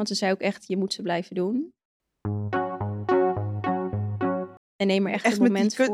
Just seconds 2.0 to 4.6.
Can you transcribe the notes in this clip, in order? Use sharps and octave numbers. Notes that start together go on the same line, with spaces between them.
G#2
F#3 C#4 F#4
G#2
F#3 C#4 F#4
G#2
F#3 C#4 F#4
G#2
F#3 C#4 F#4